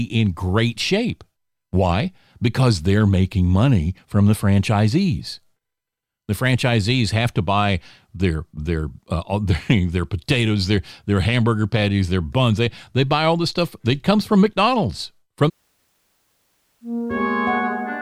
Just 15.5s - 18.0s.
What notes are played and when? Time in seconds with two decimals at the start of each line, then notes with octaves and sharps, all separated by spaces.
16.82 A#3
17.10 G#3 B3 G4 C#5
17.47 F#5
17.87 D4